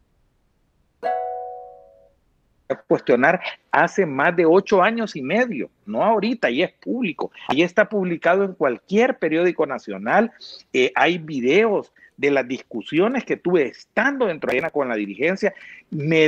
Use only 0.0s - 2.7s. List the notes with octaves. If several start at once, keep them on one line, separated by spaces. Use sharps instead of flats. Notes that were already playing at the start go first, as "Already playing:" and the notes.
B4 C#5 E5 F#5